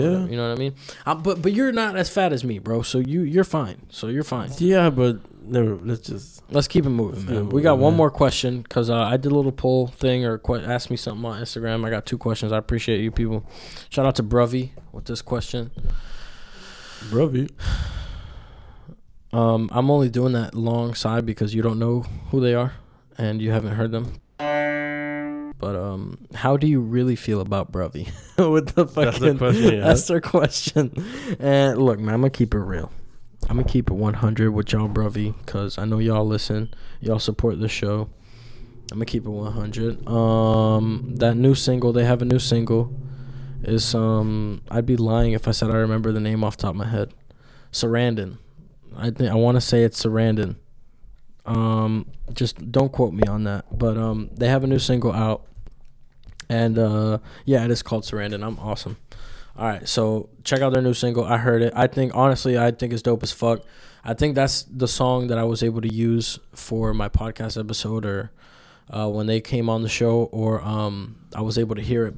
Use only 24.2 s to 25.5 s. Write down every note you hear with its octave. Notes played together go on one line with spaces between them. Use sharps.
D3